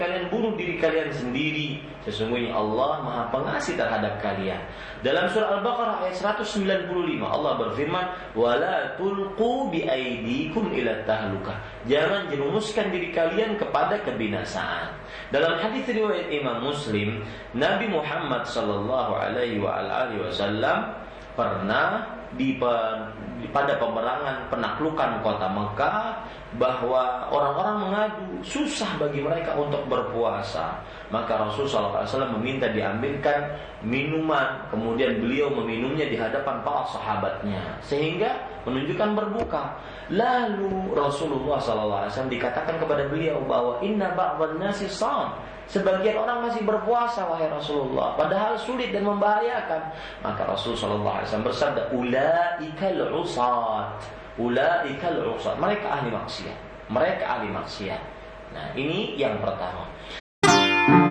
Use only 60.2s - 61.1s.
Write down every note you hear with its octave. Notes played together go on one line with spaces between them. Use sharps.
G4
G2 F4
D3 F3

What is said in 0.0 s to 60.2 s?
kalian bunuh diri kalian sendiri. Sesungguhnya Allah Maha Pengasih terhadap kalian. Dalam surah Al-Baqarah ayat 195 Allah berfirman, "Wala tulqu biaidikum ila tahluka." Jangan jerumuskan diri kalian kepada kebinasaan. Dalam hadis riwayat Imam Muslim, Nabi Muhammad sallallahu alaihi wasallam pernah di, pada pemerangan penaklukan kota Mekah bahwa orang-orang mengadu susah bagi mereka untuk berpuasa. Maka Rasulullah SAW meminta diambilkan minuman, kemudian beliau meminumnya di hadapan para sahabatnya, sehingga menunjukkan berbuka. Lalu Rasulullah SAW dikatakan kepada beliau bahwa Inna ba'wan nasi Sebagian orang masih berpuasa wahai Rasulullah, padahal sulit dan membahayakan. Maka Rasulullah SAW bersabda, ulaikal usat. Ulaikal usat. Mereka ahli maksiat. Mereka ahli maksiat. Nah, ini yang pertama.